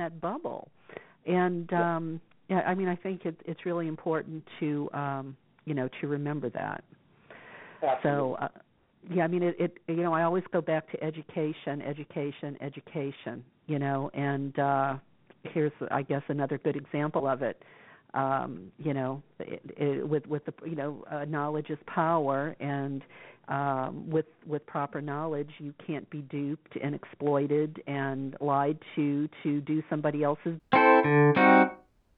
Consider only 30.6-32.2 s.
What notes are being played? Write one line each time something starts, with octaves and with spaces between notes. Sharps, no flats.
C4 E4 A4 C5
D3
G3 C4 D#4 F#4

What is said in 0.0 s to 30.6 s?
that bubble. And um yeah, I mean I think it it's really important to um you know to remember that. Absolutely. So uh, yeah, I mean it, it you know I always go back to education, education, education, you know, and uh here's I guess another good example of it. Um, you know, it, it, with with the you know uh, knowledge is power, and um, with with proper knowledge, you can't be duped and exploited and lied to to do somebody else's